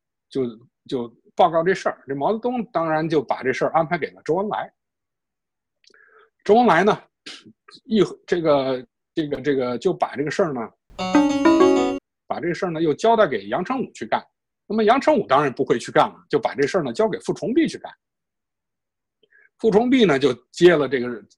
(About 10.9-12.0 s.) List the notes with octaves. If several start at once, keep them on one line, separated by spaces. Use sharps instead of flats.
F#3
C#4 D4
C#4
G#3 E4
C#4 F#4
B3